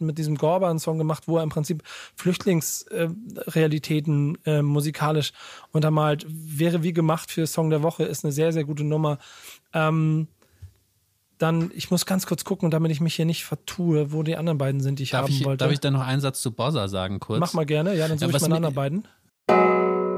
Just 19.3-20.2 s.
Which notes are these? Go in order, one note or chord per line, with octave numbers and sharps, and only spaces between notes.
F#3 G#3 B3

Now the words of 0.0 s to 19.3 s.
mit diesem Gorba einen Song gemacht, wo er im Prinzip Flüchtlingsrealitäten äh, äh, musikalisch untermalt. Wäre wie gemacht für Song der Woche, ist eine sehr, sehr gute Nummer. Ähm, dann, ich muss ganz kurz gucken, damit ich mich hier nicht vertue, wo die anderen beiden sind, die ich darf haben ich, wollte. Darf ich dann noch einen Satz zu Bossa sagen, kurz? Mach mal gerne, ja, dann suche ja, ich meine anderen beiden